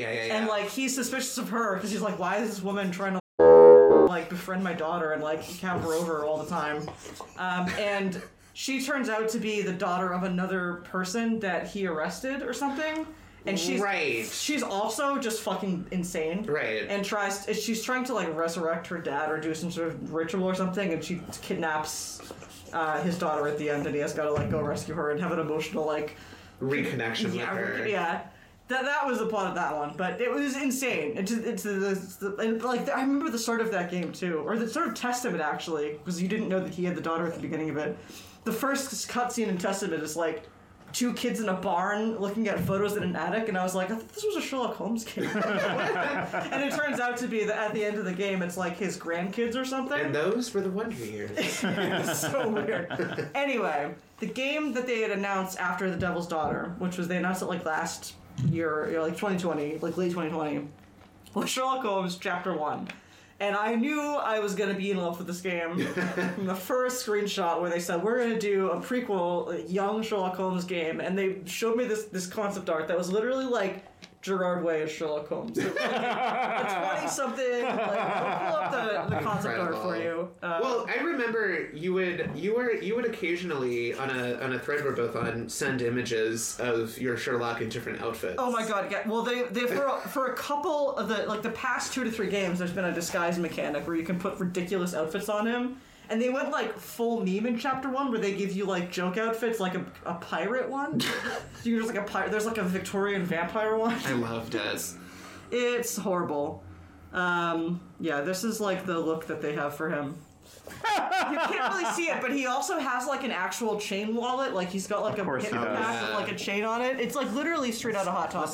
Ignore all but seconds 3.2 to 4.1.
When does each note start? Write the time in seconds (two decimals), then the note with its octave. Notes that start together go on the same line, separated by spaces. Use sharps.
3.39 E2
3.89 D#2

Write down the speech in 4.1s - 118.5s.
like befriend my daughter and like have her over all the time? Um, and she turns out to be the daughter of another person that he arrested or something. And she's Right. She's also just fucking insane. Right. And tries. She's trying to like resurrect her dad or do some sort of ritual or something, and she kidnaps uh, his daughter at the end, and he has got to like go rescue her and have an emotional like reconnection yeah, with her. yeah. That, that was the plot of that one, but it was insane. It's it's, the like I remember the start of that game too, or the sort of Testament actually, because you didn't know that he had the daughter at the beginning of it. The first cutscene in Testament is like two kids in a barn looking at photos in an attic, and I was like, I thought this was a Sherlock Holmes game. and it turns out to be that at the end of the game, it's like his grandkids or something. And those were the Wonder Years. It's so weird. Anyway, the game that they had announced after The Devil's Daughter, which was they announced it like last year, you know, like 2020, like late 2020, was Sherlock Holmes Chapter 1. And I knew I was to be in love with this game from the first screenshot where they said, We're to do a prequel, a young Sherlock Holmes game. And they showed me this, this concept art that was literally like Gerard Way as Sherlock Holmes. Like, a 20 something. Like, I'll pull up the, the concept art for you. Uh, well, I remember you would you were you would occasionally on a on a thread we're both on send images of your Sherlock in different outfits. Oh my god! Yeah. Well, they they for a, for a couple of the like the past two to three games, there's been a disguise mechanic where you can put ridiculous outfits on him, and they went like full meme in chapter one, where they give you like joke outfits, like a, a pirate one. so you're just like a pirate. There's like a Victorian vampire one. I loved it. It's horrible. Um, yeah, this is like the look that they have for him. You can't really see it, but he also has like an actual chain wallet. Like he's got like a course hip he does. pack with like a chain on it. It's like literally straight out of Hot Topic.